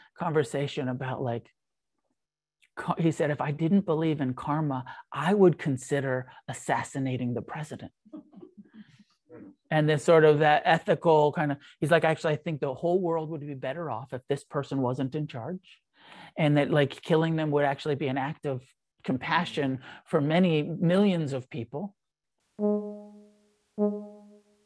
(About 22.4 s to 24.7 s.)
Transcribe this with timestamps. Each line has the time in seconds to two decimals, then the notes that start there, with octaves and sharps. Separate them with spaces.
22.60 G#3
23.78 G#3